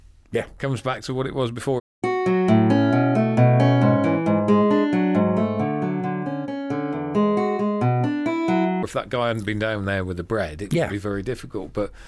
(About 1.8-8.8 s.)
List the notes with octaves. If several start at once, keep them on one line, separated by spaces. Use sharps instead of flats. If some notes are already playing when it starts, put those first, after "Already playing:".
F#4
F#3
A2
C#4
B2
A3
B2
C#4
G#2
E3
G#2
G#3
D4
F#3
G#2
A3
D3
F#3
D3
C#4
C#4
D3
E2
G#3
F#4
G#3
B2
D4
E4
F#3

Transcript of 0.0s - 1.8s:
Yeah. Comes back to what it was before.